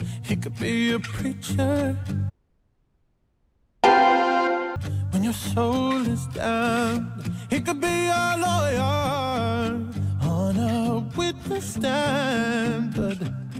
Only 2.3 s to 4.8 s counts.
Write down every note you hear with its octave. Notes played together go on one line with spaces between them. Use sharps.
C4 F4 G4 B4 A5 G6 C7